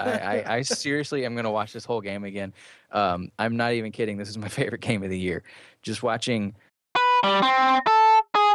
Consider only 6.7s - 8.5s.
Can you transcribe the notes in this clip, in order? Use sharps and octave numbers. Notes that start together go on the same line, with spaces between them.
B4
G3
C4
A4
G#4